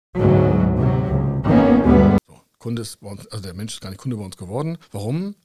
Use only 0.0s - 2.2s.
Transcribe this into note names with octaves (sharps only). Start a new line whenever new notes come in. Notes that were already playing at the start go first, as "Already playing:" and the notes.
D2 G#2 B2 F#3
C3 F#3
C#2
G#1 D#3 A#3 B3 C#4
D2 G2 G3 G#3 B3